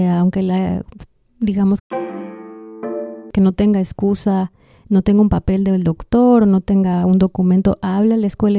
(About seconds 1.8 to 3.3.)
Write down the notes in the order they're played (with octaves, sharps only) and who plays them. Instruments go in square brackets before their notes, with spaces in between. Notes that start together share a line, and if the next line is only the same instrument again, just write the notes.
[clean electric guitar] A#2 [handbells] F4 C5 G5
[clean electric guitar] A2
G2
A2
[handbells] A#3 F4 A4 D5